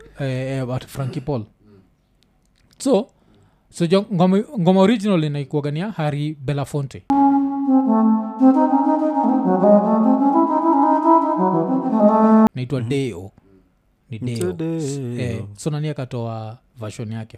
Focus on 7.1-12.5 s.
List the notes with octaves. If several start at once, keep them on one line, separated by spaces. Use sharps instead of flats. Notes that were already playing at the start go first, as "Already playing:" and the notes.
Already playing: C#4
C4
A3
C4
D#4
C#4
D#4
D#4
C#4
A3
C4
F#3
F#3
G#3
A3
C4
C#4
E4
D#4
E4
C#4
D#4
E4
D#4
F#3
E3
C4
C4
A3
G#3
A3